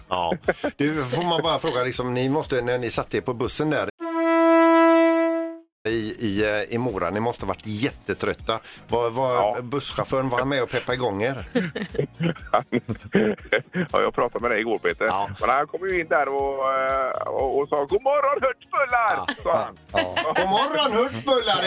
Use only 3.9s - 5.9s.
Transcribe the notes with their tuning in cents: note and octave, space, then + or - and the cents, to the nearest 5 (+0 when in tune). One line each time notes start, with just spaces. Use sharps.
E4 +0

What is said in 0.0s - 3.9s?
ja. Du, får man bara fråga, liksom, ni måste, när ni satt er på bussen där